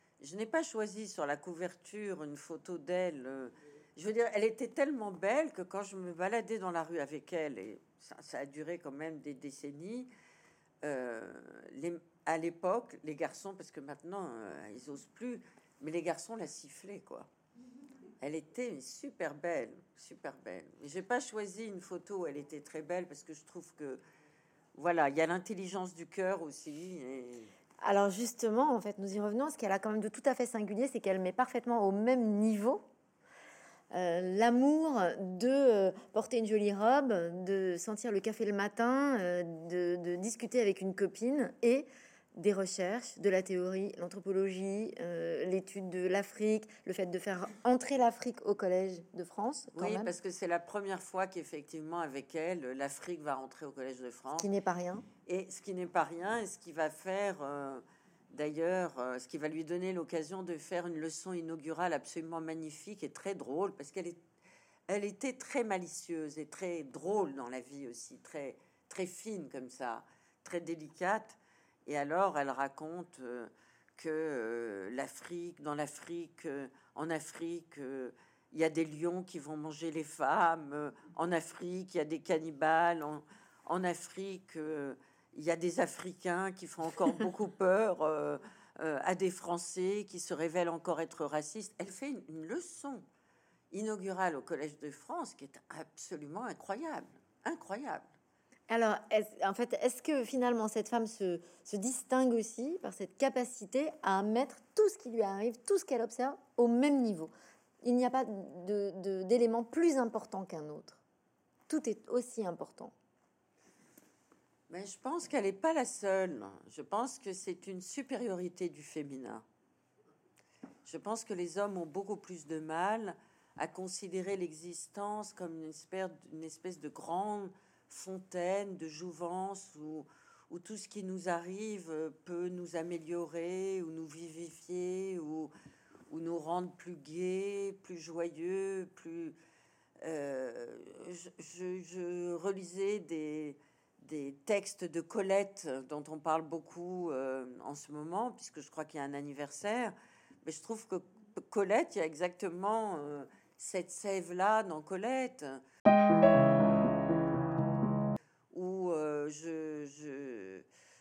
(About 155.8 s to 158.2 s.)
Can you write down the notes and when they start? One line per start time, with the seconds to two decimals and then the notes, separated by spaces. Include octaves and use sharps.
155.85 G#3 D#5 G5
156.10 E3
156.22 C#5 E5
156.34 C#3
156.60 C#2
156.84 G#3
157.09 E3
157.34 C#3
157.58 C#2
157.83 G#3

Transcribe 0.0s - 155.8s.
Je n'ai pas choisi sur la couverture une photo d'elle. Euh, je veux dire, elle était tellement belle que quand je me baladais dans la rue avec elle, et ça, ça a duré quand même des décennies, les, à l'époque, les garçons, parce que maintenant euh, ils osent plus, mais les garçons la sifflaient quoi. Elle était super belle, super belle. J'ai pas choisi une photo elle était très belle parce que je trouve que voilà, il y a l'intelligence du cœur aussi. Alors justement, en fait, nous y revenons. Ce qu'elle a quand même de tout à fait singulier, c'est qu'elle met parfaitement au même niveau euh, l'amour de euh, porter une jolie robe, de sentir le café le matin, de, de, discuter avec une copine et des recherches, de la théorie, l'anthropologie, euh, l'étude de l'Afrique, le fait de faire entrer l'Afrique au Collège de France. oui, parce que c'est la première fois qu'effectivement, avec elle, l'Afrique va rentrer au Collège de France. Ce qui n'est pas rien. Et ce qui n'est pas rien, et ce qui va faire, euh, d'ailleurs, euh, ce qui va lui donner l'occasion de faire une leçon inaugurale absolument magnifique et très drôle, parce qu'elle elle était très malicieuse et très drôle dans la vie aussi, très, très fine comme ça, très délicate. Et alors, elle raconte euh, que euh, l'Afrique, dans l'Afrique, en Afrique, il y a des lions qui vont manger les femmes. en Afrique, il y a des cannibales. En, Afrique, il y a des Africains qui font encore beaucoup peur à des Français qui se révèlent encore être racistes. Elle fait une leçon inaugurale au Collège de France qui est absolument incroyable, incroyable. Alors, en fait, est-ce que finalement cette femme se, distingue aussi par cette capacité à mettre tout ce qui lui arrive, tout ce qu'elle observe, au même niveau? Il n'y a pas d'élément plus important qu'un autre. Tout est aussi important. Mais je pense qu'elle n'est pas la seule. Je pense que c'est une supériorité du féminin. Je pense que les hommes ont beaucoup plus de mal à considérer l'existence comme une espèce, de grande fontaine de jouvence où, tout ce qui nous arrive peut nous améliorer ou nous vivifier ou, ou nous rendre plus gais, plus joyeux, plus... Euh, je, relisais des, des, textes de Colette dont on parle beaucoup euh, en ce moment, puisque je crois qu'il y a un anniversaire, mais je trouve que Colette, il y a exactement euh, cette sève-là dans Colette,